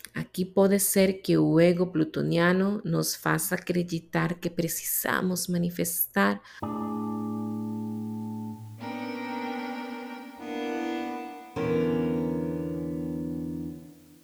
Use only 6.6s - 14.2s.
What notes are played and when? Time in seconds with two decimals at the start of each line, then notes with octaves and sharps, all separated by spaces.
6.62 A2 D4 G#4 D5
8.79 A#3 B3 C#4 D4 A#4 G5
10.39 A#3 B3 D4 E4
11.56 E2 D3 B3 C#4 A#4